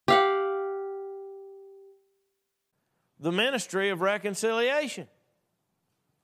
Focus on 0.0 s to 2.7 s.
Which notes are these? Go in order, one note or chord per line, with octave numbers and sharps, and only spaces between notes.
G4 F5 F#5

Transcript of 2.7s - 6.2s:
the ministry of reconciliation.